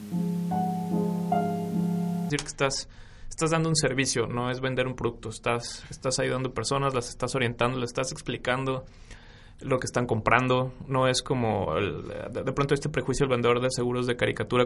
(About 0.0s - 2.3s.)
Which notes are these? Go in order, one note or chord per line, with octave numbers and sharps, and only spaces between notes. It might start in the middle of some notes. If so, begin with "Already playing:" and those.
Already playing: G#2
F3 G#3
G#2 F#5
F3 G#3
G#2 F5
F3 G#3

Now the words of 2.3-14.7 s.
decir que estás estás dando un servicio, no es vender un producto, estás, estás ayudando personas, las estás orientando, les estás explicando lo que están comprando, no es como el, de pronto este prejuicio del vendedor de seguros de caricatura